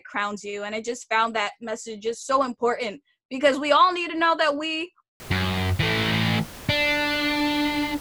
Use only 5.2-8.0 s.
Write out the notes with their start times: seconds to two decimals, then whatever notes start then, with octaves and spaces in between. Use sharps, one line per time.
5.31 F#2
5.80 E3 A3
6.69 D4